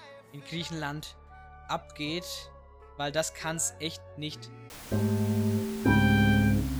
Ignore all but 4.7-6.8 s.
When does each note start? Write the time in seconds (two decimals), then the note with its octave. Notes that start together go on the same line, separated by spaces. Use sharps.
4.91 G#2 A3 G4
5.85 C2 G#2 C#3 C4 G5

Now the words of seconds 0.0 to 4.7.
in Griechenland abgeht, weil das kann es echt nicht